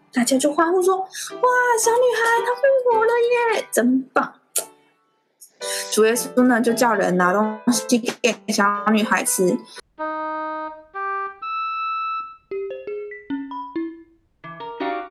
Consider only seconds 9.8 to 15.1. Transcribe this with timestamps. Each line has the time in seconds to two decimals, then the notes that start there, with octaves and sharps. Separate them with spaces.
9.99 D#4
10.94 G4
11.42 E6
12.51 G4
12.70 C5
12.87 G#4
13.11 B6
13.30 C#4
13.51 B5
13.76 E4
14.44 E3
14.60 A#4
14.80 D#4 F#4 G4 D5 F5